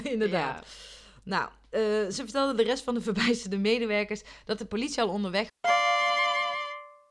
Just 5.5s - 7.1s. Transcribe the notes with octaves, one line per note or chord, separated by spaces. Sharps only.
D5 F5 C6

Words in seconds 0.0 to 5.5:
Inderdaad. Nou, eh, ze vertelde de rest van de verbijsterde medewerkers dat de politie al onderweg